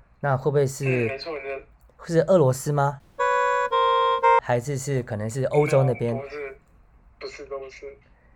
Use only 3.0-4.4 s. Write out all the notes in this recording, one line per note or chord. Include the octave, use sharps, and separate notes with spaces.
B4 C#5
A#4 C5
A#4 C5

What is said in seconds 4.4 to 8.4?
还是是可能是欧洲那边？不是不是都不是。